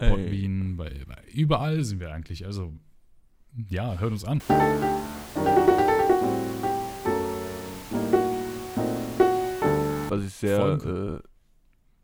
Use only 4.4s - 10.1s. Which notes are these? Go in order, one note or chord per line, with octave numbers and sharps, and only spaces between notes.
D2 D3 A3 D#4 G4
A4
G4
F#2 D#3 G3 D4
G4
F#4
F#4
G4
A4
G4
F#4
A2 G3 C4
G4
F#2 F#3 A3 A4
A2 G3 A#3 D#4
F#4
A#2 A3 C4 D#4
F#4
D2 D3 G3 A4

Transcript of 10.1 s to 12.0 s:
Was ich sehr, äh,